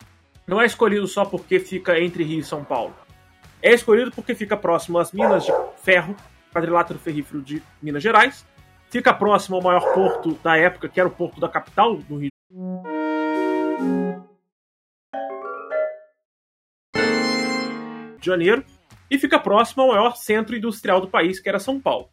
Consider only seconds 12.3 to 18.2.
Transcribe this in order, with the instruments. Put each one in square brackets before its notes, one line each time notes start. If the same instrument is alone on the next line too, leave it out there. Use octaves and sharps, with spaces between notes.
[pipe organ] F#3
[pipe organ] D#4 [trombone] A#4
[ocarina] F#4
[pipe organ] F#3 G#4 [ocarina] C4
[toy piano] C#4 C#5 D5 E5
G4
G#4 B4
A4 A#4
B4 C#5 D#5 F#5
[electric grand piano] D#3 G#3 A#3 [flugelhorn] C4 [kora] A4 F#5 [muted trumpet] C6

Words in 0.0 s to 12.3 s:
não é escolhido só porque fica entre Rio e São Paulo. É escolhido porque fica próximo às minas de ferro, quadrilátero ferrífero de Minas Gerais, fica próximo ao maior porto da época, que era o porto da capital, do Rio